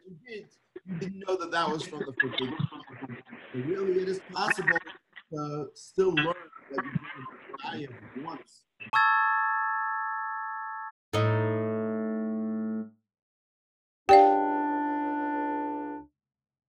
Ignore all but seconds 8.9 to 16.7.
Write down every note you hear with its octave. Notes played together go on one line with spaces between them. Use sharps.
A5 C#6 D#6 E6 G#6 A6
A2 D#4
C#2 D4 G4 D5 F5 G5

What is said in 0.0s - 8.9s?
you did, you didn't know that that was from the forbidden. So really, it is possible still learn that you did it once